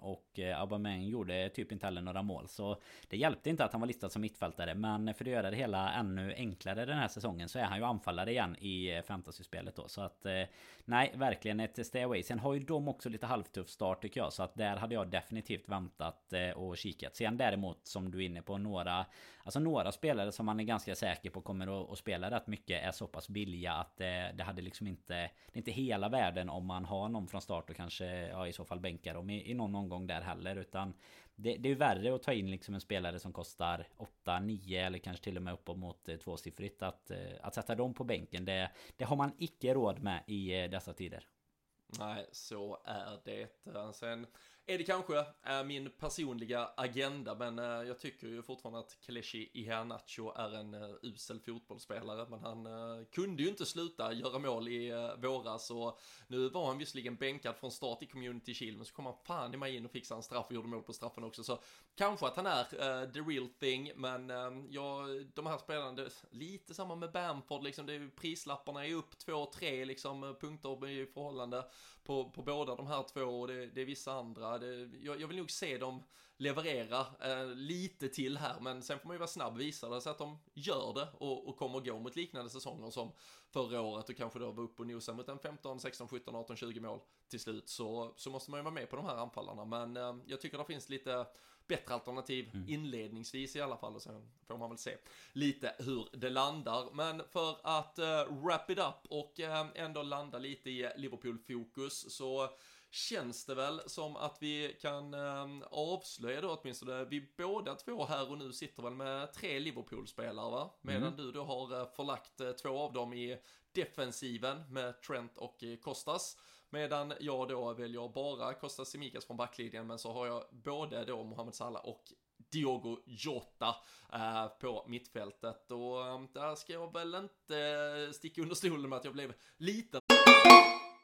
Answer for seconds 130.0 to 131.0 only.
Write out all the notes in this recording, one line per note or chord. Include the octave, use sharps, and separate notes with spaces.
C#5
C#5 D6
F4
C#6